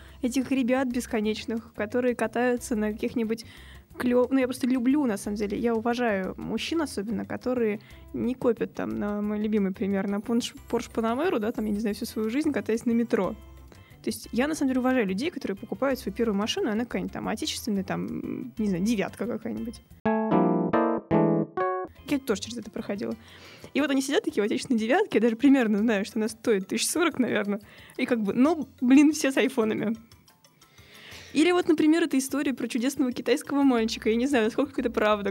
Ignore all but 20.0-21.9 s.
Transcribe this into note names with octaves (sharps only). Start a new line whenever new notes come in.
A3 G#5
F3 G3 A#3 D4 E4
A#3 E4 A4 C5 D5 D#5
E3 G#3 A3 D4
F#4 C#5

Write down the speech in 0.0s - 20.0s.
этих ребят бесконечных, которые катаются на каких-нибудь клев... Ну, я просто люблю, на самом деле. Я уважаю мужчин особенно, которые не копят там, на мой любимый пример, на Porsche Panamera, да, там, я не знаю, всю свою жизнь катаясь на метро. То есть я, на самом деле, уважаю людей, которые покупают свою первую машину, и она какая-нибудь там отечественная, там, не знаю, девятка какая-нибудь.